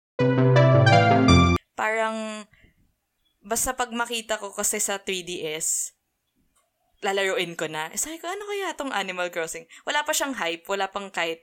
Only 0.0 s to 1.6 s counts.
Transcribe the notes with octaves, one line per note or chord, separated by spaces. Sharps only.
C3 B4
C3
E4 D5
A2
G5
E3 F5
C3
F2 D6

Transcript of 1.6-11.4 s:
parang, basta pag makita ko kasi sa 3DS, lalaruin ko na. Eh, sabi ko, ano kaya tong Animal Crossing? Wala pa siyang hype, wala pang kahit